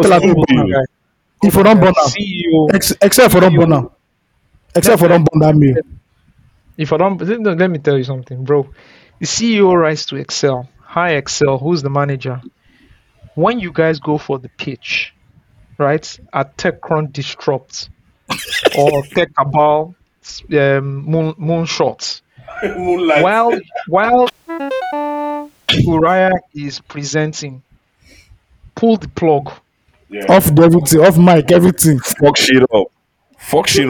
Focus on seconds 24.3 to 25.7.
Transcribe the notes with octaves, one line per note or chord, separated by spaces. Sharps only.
E4
C#4
C5
F#5
D4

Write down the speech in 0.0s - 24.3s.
tell us, hold who on, born hold am. on. if you don't burn am, CEO. ex- except for don't burn am, except for don't burn that meal. If I don't, let let me tell you something, bro. The CEO writes to Excel. Hi, Excel. Who's the manager? When you guys go for the pitch, right, at TechCrunch Disrupt or TechCabal um, moon, Moonshot. Moonlight. While while